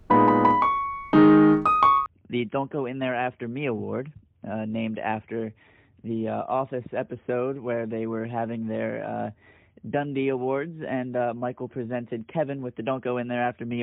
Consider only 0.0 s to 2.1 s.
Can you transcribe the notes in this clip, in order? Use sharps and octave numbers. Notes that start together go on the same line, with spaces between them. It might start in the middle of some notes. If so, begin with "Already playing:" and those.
A#2 G#3 B3 D#4 B5
B5
B5
C#6
D#3 G#3 D#4
D#6
C#6